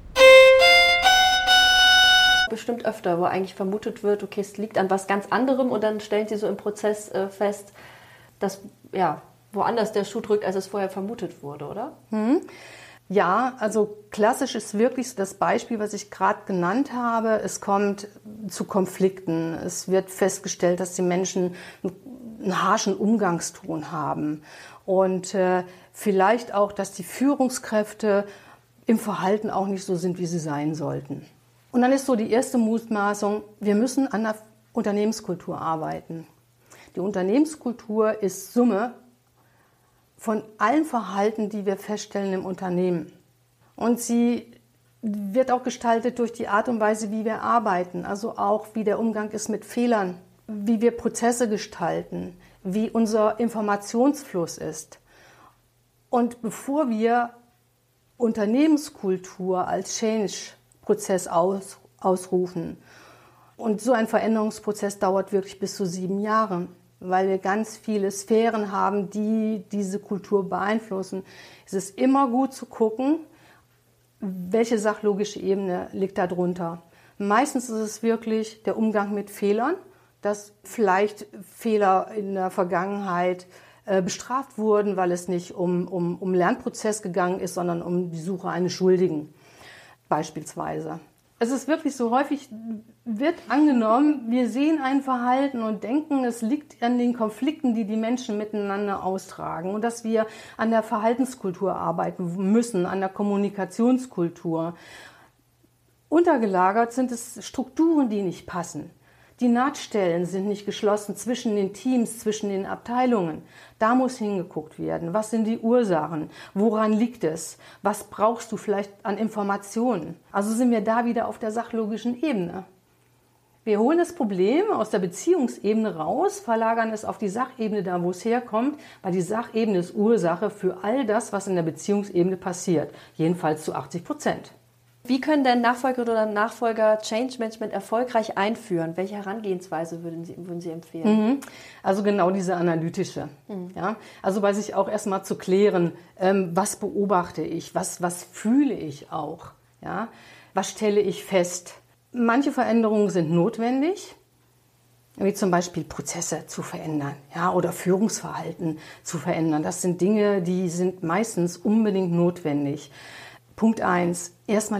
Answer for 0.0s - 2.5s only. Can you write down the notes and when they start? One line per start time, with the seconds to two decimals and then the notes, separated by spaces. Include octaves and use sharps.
0.16 C5
0.60 F5
1.03 F#5
1.48 F#5